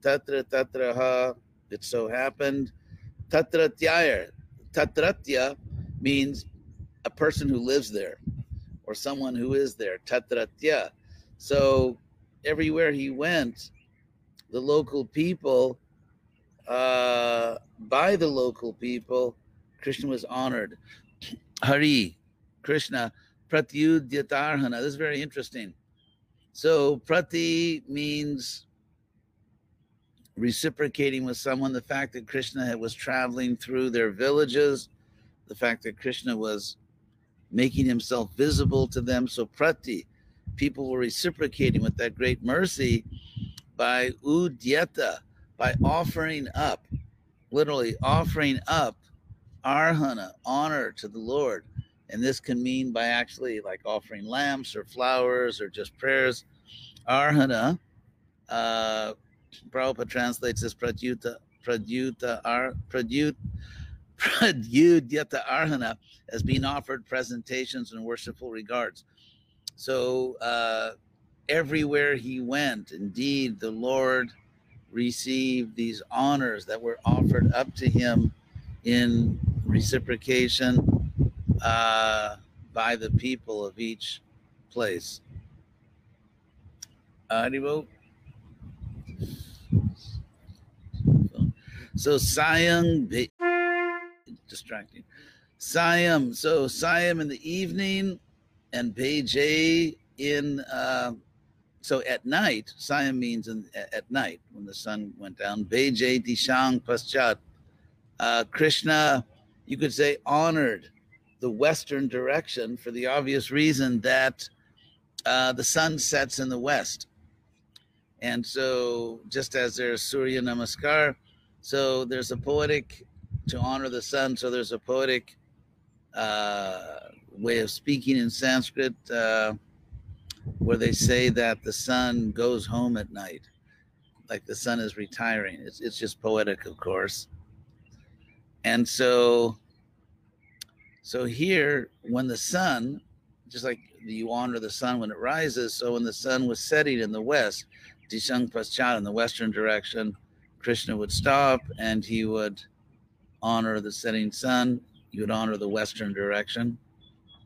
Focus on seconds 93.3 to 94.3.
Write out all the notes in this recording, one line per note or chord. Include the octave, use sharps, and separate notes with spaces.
F4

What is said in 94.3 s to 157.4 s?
distracting. Sayam, so Siam in the evening and Beje in uh, so at night, Sayam means in, at night when the sun went down. Beje Dishang Paschat. Uh, Krishna, you could say, honored the western direction for the obvious reason that uh, the sun sets in the west. And so, just as there's Surya Namaskar, so there's a poetic to honor the sun. So there's a poetic uh, way of speaking in Sanskrit. Where they say that the sun goes home at night, like the sun is retiring. It's, it's just poetic, of course. And so, so here, when the sun, just like you honor the sun when it rises, so when the sun was setting in the west, Dishang Paschat in the western direction, Krishna would stop and he would honor the setting sun. You would honor the western direction.